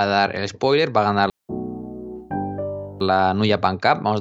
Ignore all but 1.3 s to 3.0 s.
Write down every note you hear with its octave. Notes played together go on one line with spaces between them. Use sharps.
B1 B2 A3
G1 G2 G3 G5
D5